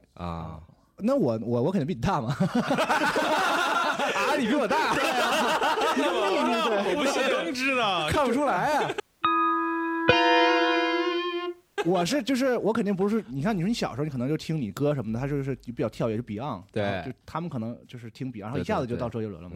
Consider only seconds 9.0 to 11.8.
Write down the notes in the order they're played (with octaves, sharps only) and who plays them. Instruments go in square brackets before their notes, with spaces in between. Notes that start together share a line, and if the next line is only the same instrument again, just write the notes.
[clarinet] E4 [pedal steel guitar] D#6
[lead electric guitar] F4 [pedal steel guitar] B4 A#5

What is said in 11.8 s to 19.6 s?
我是就是我肯定不是，你看你说你小时候你可能就听你哥什么的，他就是比较跳跃，就 Beyond，对。就他们可能就是听 Beyond，然后一下子就到周杰伦了嘛。